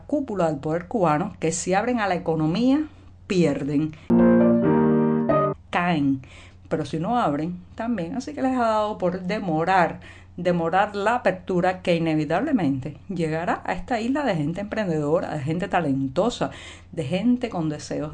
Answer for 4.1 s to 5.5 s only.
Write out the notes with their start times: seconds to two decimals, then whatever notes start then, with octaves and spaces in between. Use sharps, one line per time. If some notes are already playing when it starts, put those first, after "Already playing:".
Already playing: A#2 F3 A#3
4.19 C5
4.40 D5
4.62 G2 D#3 A#3
5.29 D3 G3 D4 D#5